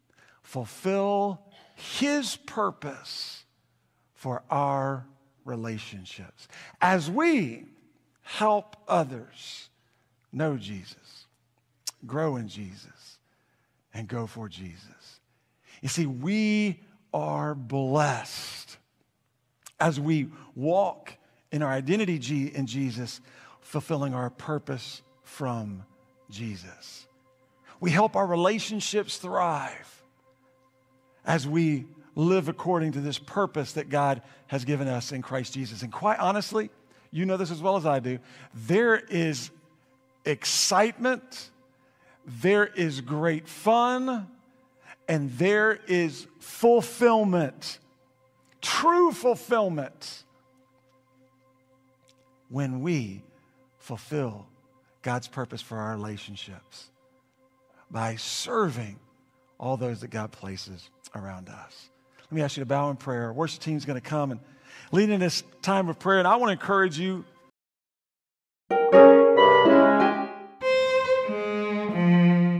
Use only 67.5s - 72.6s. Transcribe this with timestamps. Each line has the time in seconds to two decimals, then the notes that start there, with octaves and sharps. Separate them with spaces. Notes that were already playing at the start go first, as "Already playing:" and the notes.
68.70 A#4 G5
68.92 C#4 G#4 A#4 C#5
69.37 G2 C3 B5
69.65 C#3 G#3 C#4 E4
70.00 G4 G#5
70.63 C5
71.26 G#3
71.92 F3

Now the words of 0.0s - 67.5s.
fulfill his purpose for our relationships, as we help others know Jesus, grow in Jesus, and go for Jesus. You see, we are blessed as we walk in our identity in Jesus, fulfilling our purpose from Jesus. We help our relationships thrive as we live according to this purpose that God has given us in Christ Jesus. And quite honestly, you know this as well as I do, there is excitement, there is great fun, and there is fulfillment, true fulfillment, when we fulfill God's purpose for our relationships by serving all those that God places around us. Let me ask you to bow in prayer. Worship team is going to come and lead in this time of prayer. And I want to encourage you